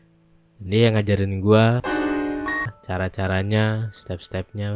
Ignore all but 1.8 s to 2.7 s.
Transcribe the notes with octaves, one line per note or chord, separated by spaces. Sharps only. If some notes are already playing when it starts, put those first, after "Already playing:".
D4 D#4 F#4 G#4 C5
C#6 A#6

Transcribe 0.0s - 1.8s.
dia yang ngajarin gue